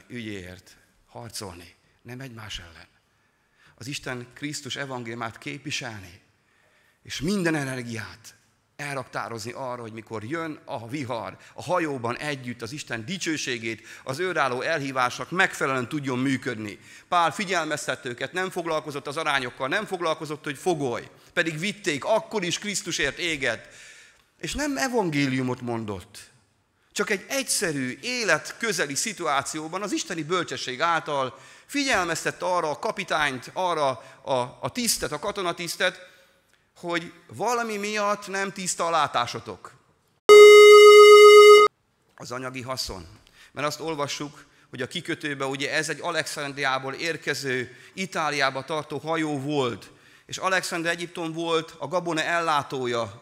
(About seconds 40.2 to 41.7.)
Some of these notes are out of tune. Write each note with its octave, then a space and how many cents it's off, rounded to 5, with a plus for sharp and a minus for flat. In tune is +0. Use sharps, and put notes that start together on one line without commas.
G#4 +10